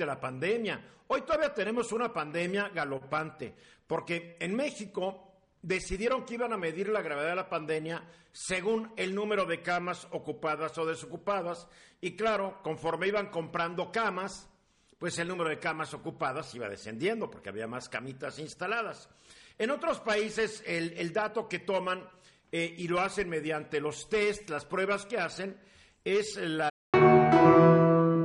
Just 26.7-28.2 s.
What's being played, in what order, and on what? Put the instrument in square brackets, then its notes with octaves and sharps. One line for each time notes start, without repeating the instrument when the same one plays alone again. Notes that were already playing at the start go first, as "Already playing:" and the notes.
[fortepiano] D#2 [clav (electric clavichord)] F#4
[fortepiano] E4 B4
[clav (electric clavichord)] E3